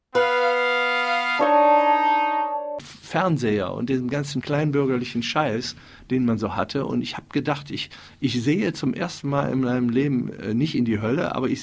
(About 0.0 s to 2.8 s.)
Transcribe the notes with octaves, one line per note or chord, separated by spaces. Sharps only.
B3 B4 F5
D4 D#4 C#5 A5 C#6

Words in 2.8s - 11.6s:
Fernseher und dem ganzen kleinbürgerlichen Scheiß, den man so hatte. Und ich habe gedacht, ich, ich sehe zum ersten Mal in meinem Leben äh, nicht in die Hölle, aber ich